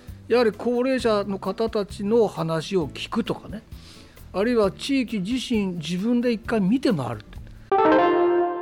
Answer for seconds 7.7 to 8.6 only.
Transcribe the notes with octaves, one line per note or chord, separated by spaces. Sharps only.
G4
A4
D#4
C5
F4